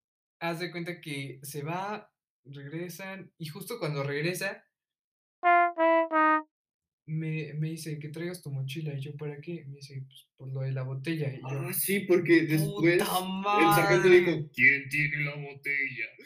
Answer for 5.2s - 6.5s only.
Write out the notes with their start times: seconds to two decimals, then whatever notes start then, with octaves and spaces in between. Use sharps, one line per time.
5.44 F4
5.78 E4
6.12 D#4